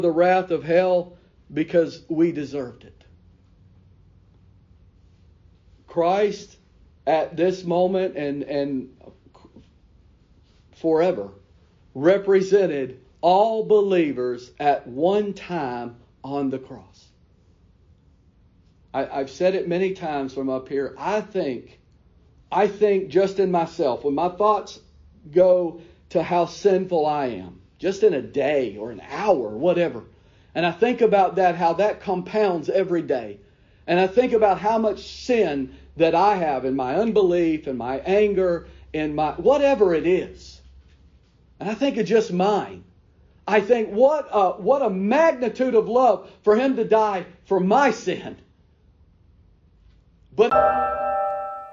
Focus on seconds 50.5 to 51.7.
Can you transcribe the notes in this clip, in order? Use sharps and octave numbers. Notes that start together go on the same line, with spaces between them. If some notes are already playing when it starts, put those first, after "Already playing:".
D5 D#5 G5 E6